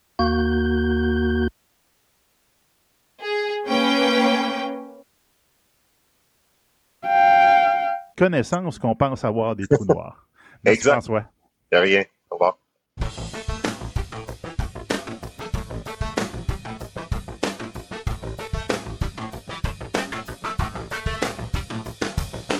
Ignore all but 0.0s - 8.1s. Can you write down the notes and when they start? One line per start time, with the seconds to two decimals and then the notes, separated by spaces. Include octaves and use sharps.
0.19 D#2 A#3 F#4 G6
3.22 G#4
3.68 A#3 C#4 B4 G5
7.07 F5 G5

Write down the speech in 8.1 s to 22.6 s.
connaissance qu'on pense avoir des trous noirs. Merci, Exact. François. De rien. Au revoir.